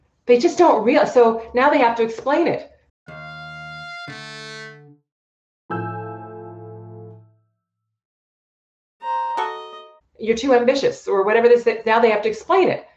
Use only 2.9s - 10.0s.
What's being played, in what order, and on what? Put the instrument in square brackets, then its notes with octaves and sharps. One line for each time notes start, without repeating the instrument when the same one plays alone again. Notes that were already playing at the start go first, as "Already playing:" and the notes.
[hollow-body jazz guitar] D#2 [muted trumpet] F5
[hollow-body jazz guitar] D3 [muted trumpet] A3
[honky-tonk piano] A2 F3 G#5 E6 G6
[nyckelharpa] C5 A#5
[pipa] F#4 A4 C#6 [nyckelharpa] D#5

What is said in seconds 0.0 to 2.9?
they just don't realize. So now they have to explain it.